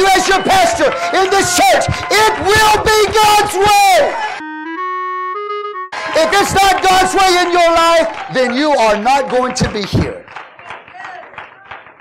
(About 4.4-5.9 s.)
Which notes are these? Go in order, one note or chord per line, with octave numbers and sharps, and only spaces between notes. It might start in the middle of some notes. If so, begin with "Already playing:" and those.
Already playing: D#4
E4
F#4
G#4
G#4
G#4
F#4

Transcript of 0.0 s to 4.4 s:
you as your pastor in this church, it will be God's way.